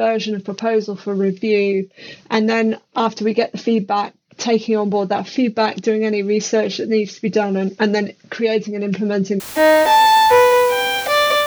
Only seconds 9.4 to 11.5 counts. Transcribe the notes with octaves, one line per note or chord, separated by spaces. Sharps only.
D#4
A5
B4
G5
D5